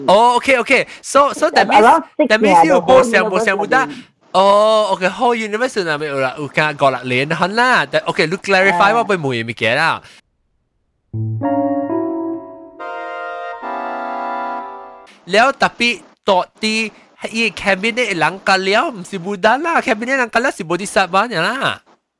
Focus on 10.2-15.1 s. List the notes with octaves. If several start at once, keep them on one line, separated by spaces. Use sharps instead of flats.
A2
C#4 D4 C#5 F5 A#5
E4 F#4
A#4 C5 D#5 F5 A#5
B3 C#4 E4 G4 F5 A5